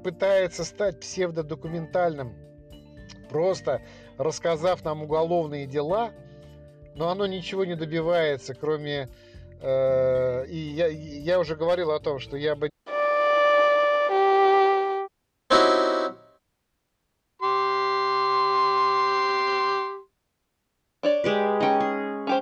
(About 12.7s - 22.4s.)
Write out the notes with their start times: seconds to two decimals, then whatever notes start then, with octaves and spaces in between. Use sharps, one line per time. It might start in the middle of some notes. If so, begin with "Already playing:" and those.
12.90 D5
14.12 G4
15.51 C4 C#4 D#4 E4 F#4 G4
17.42 G4 C6
21.03 D4 C#5 D5
21.24 G#3 G4 B4
21.60 C#4 D#4 D#5 G5
21.80 G#4
22.27 C#4 G4 C5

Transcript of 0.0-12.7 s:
пытается стать псевдодокументальным, просто рассказав нам уголовные дела, но оно ничего не добивается, кроме... Э, и я, я уже говорил о том, что я бы